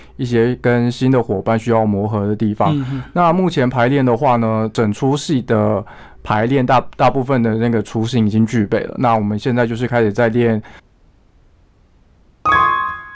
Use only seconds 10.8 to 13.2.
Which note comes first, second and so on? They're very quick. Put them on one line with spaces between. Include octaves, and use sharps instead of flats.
D#6 C#6 G#6 C6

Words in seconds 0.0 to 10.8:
一些跟新的伙伴需要磨合的地方。那目前排练的话呢，整出戏的排练大大部分的那个雏形已经具备了。那我们现在就是开始在练